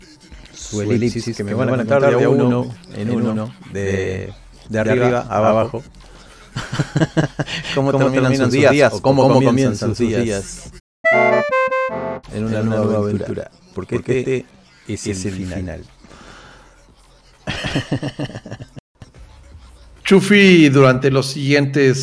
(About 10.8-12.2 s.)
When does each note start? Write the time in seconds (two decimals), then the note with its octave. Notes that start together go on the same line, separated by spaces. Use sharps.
11.05 E5
11.12 B2 A3 F5
11.31 D5
11.51 C5
11.71 C5
11.89 E2 C3 F3 A3